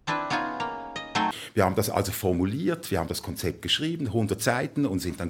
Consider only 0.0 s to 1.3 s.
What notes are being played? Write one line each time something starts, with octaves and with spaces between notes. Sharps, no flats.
C4 D4 E4 B4
B3 C#4 D#4 F4 G#4
A#3
D#5
F#3 A3 C4 D#4 G#4 C6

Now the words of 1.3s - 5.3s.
Wir haben das also formuliert, wir haben das Konzept geschrieben, 100 Seiten und sind dann